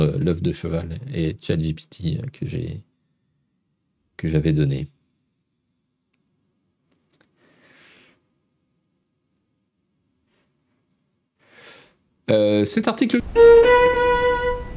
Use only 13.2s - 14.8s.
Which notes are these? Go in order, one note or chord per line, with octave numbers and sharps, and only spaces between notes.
A#4
B4
B4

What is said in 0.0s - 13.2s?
l'œuf de cheval et ChatGPT que j'ai que j'avais donné. Euh, cet article